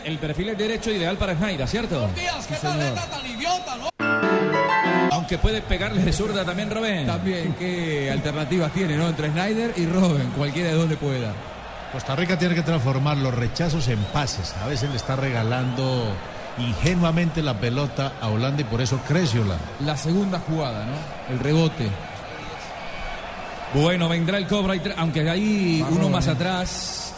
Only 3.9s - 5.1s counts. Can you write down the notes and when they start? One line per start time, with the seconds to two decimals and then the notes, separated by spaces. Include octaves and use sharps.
3.99 A2 D4 F6 E7
4.22 F#3 G3 E4 A4
4.39 D#3
4.53 C#5 B5 B6
4.69 A5 C6 G6 B6
4.83 F3 F#3 C4 E4 F4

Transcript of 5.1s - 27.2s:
Aunque puede pegarle de zurda también, Robén. También, ¿qué alternativas tiene, no? Entre Snyder y Robben, cualquiera de dos le puede dar. Costa Rica tiene que transformar los rechazos en pases. A veces le está regalando ingenuamente la pelota a Holanda y por eso crece Holanda. La segunda jugada, ¿no? El rebote. Bueno, vendrá el cobro, aunque hay uno más atrás.